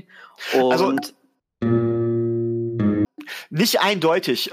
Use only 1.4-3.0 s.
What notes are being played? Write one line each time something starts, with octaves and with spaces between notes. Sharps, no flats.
A#2
G#2